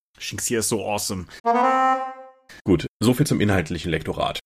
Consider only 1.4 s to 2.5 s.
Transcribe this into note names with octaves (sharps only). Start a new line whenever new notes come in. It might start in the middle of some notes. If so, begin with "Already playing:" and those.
A#3
B3
C4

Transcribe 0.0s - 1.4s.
Shinxia ist so awesome.